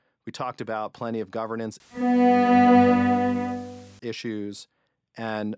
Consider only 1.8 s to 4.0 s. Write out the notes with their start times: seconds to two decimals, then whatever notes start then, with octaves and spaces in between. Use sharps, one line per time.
1.95 G2 B3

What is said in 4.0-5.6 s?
issues. And